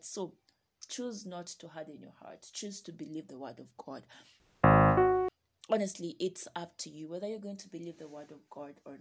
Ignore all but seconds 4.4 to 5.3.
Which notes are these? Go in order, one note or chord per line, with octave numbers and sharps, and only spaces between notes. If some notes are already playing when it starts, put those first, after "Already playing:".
G#1
F#4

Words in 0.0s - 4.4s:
So choose not to harden your heart. Choose to believe the word of god.